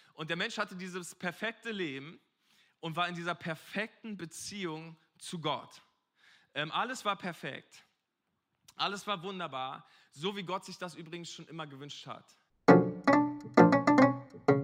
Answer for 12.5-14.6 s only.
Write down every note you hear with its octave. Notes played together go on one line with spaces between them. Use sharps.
F#2 D3 F3 C#4
C#4
D4
A#2 F3 D4
C#4
D4
C4
C#4
C#3